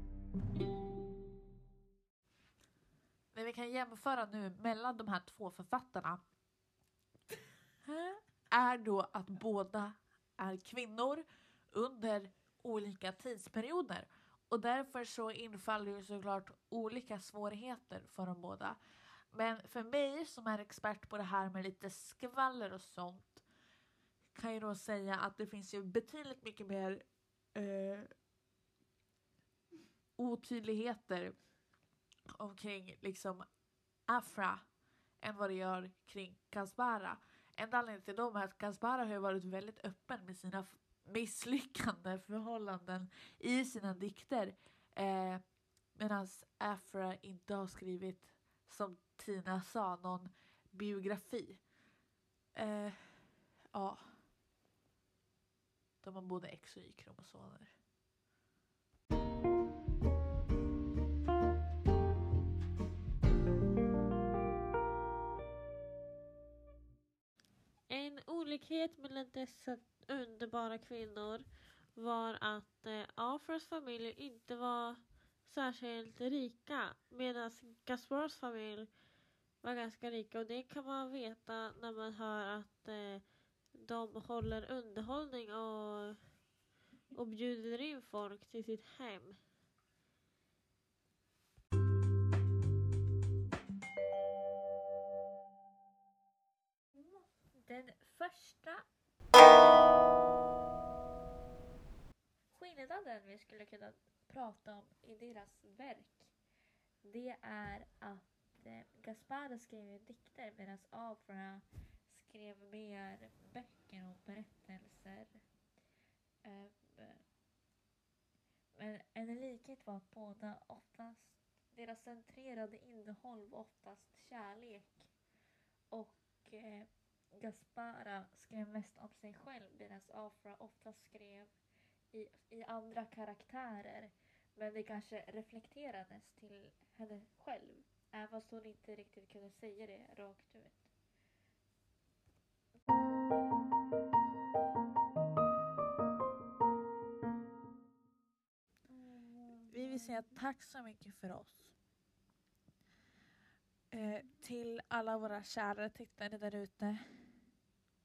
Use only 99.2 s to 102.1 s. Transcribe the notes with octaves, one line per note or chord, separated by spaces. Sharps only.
D#3 E3 B3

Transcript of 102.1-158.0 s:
skillnaden vi skulle kunna prata om i deras verk det är att eh, Gaspar skrev dikter medan Afra skrev mer böcker och berättelser. Um, Men en likhet var att båda oftast, deras centrerade innehåll var oftast kärlek. Och eh, Gaspara skrev mest om sig själv medan Afra ofta skrev i, i andra karaktärer. Men det kanske reflekterades till henne själv. Även fast hon inte riktigt kunde säga det rakt ut. Vi vill säga tack så mycket för oss. Eh, till alla våra kära tittare där ute.